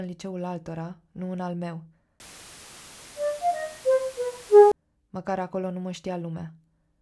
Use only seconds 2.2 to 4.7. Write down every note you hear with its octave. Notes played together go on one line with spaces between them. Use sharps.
D5
F5
D#5
C5
B4
G#4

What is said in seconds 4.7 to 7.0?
Măcar acolo nu mă știa lumea.